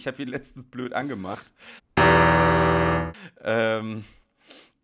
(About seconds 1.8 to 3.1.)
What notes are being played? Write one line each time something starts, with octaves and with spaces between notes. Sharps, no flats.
B1 E2 G4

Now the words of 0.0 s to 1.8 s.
Ich habe ihn letztens blöd angemacht.